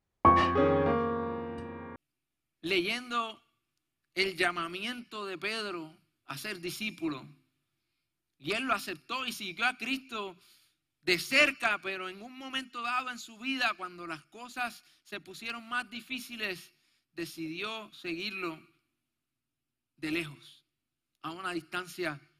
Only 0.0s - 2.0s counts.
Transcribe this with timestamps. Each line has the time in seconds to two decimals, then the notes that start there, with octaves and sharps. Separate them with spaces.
0.25 F2 C#6
0.55 D#3 C#4 G#4
0.86 A#3